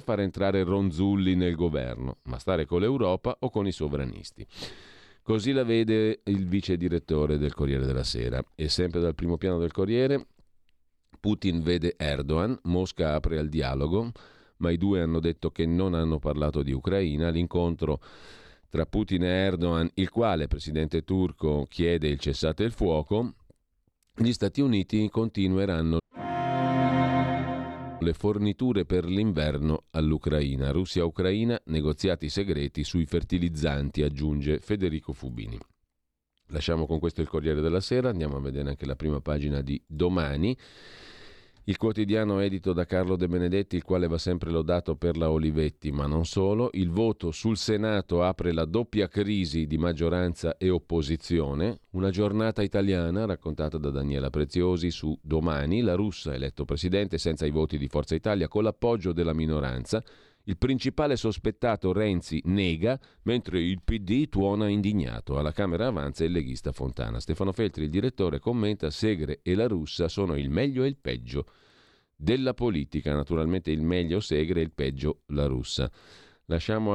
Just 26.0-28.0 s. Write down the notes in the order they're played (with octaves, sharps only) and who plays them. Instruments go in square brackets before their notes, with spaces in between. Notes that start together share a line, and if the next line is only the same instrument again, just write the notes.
[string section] E2 C3 [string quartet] C4 D#4 F4